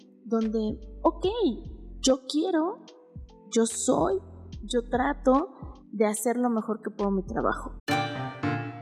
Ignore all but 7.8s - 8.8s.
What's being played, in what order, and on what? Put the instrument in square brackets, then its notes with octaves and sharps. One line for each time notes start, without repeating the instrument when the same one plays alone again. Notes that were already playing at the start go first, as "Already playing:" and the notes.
[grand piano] A#2 D3 [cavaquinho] D5 G5 D6
[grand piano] C3
A#2 D3